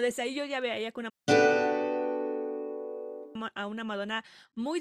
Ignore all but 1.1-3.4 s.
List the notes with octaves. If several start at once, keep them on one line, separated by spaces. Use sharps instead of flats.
B3 D4 F#4 G4 A4 B4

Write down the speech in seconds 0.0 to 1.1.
desde ahí yo ya veía